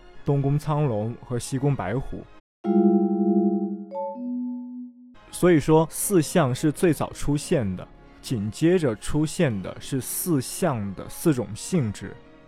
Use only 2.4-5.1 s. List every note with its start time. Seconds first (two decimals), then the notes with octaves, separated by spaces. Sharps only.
2.64 G3 G#3 E4 F4 G#4 F5
3.91 C#5 A5
4.15 B3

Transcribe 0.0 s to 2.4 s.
东宫苍龙和西宫白虎。